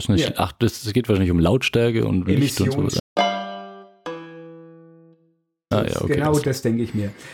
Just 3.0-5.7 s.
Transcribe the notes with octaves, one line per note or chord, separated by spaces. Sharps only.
G3 F5 B5
E3